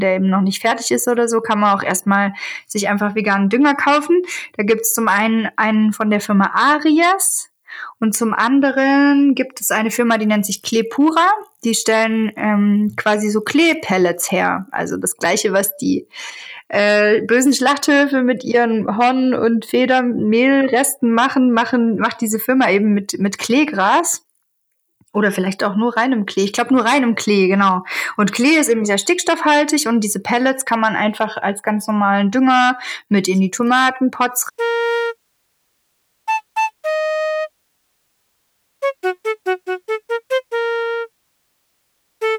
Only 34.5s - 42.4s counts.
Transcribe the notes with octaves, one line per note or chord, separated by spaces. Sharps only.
A#4
A5
A5
D#5
C#5
F#4
A4
F#4
F#4
A4
A#4
C5
A#4
A4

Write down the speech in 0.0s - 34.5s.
der eben noch nicht fertig ist oder so, kann man auch erstmal sich einfach veganen Dünger kaufen. Da gibt es zum einen einen von der Firma Arias. Und zum anderen gibt es eine Firma, die nennt sich Klepura. Die stellen ähm, quasi so Kleepellets her. Also das gleiche, was die äh, bösen Schlachthöfe mit ihren Horn- und Federmehlresten machen, machen, macht diese Firma eben mit, mit Kleegras. Oder vielleicht auch nur reinem Klee. Ich glaube nur reinem Klee, genau. Und Klee ist eben sehr stickstoffhaltig und diese Pellets kann man einfach als ganz normalen Dünger mit in die Tomatenpots